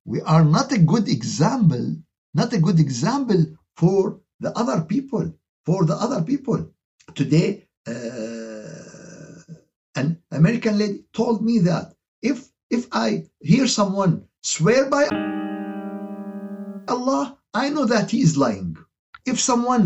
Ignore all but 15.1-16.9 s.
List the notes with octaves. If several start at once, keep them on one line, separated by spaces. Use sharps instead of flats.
G3 G#3 D#4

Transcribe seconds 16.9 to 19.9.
Allah, I know that he is lying. If someone